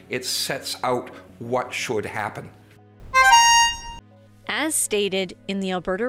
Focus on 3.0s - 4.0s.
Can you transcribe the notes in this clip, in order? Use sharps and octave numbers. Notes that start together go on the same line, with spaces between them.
C5
G5
A#5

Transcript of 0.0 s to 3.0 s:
it sets out what should happen.